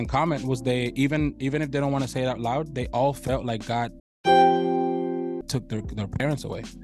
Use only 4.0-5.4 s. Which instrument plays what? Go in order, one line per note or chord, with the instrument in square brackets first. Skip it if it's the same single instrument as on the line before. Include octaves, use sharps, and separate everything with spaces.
[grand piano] F3 C4 G4 C5 [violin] G5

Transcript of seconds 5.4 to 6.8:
took their, their parents away.